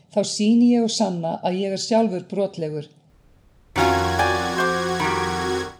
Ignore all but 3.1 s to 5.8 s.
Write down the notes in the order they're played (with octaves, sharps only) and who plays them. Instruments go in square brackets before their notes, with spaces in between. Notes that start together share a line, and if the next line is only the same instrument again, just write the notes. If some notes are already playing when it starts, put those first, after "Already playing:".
[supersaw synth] F2 F#4 G#6 [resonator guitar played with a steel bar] D#3 C#4 F4
[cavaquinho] D5 G5 G#5
C5 D6
[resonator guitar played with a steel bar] D#3 G3 [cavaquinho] B5